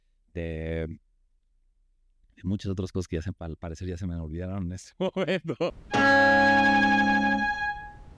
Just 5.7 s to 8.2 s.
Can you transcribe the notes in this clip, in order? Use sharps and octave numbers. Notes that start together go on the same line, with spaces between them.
G#2 C#4 G#5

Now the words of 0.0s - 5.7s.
de muchas otras cosas que ya se, al parecer ya se me olvidaron en este momento,